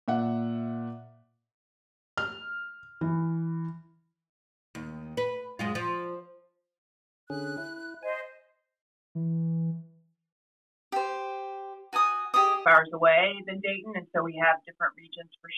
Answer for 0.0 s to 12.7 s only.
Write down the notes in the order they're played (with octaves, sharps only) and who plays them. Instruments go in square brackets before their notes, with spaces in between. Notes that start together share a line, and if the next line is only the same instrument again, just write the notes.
[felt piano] A#2 E5 F#5
F6
E3
[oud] D#2
B4
F#2 G#3 F4
F3
[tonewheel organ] D3 C#4 G#4 [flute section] F#6
[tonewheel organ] E4
[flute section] C5 D#5 [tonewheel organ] G#5
[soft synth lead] E3
[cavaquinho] G4 C5
F#4 G#5 A5 D#6
G4 G#4 D#5 D#6